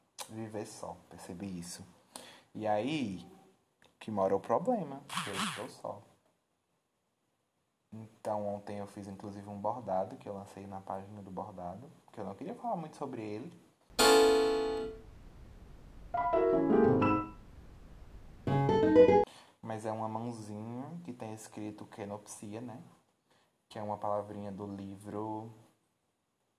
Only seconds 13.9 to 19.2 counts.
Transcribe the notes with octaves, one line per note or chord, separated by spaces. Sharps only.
B3 C#4 E4 F4 A4
F5 B5
E4 F#4 A#4 E5
E3 C#4 E4
G#3 A#3 G4 A4
G#1 B2
G#2 B5 E6 E7
C#3
A4
D#4
B4
G#4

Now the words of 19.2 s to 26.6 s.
Mas é uma mãozinha que tem escrito kenopsia, né? Que é uma palavrinha do livro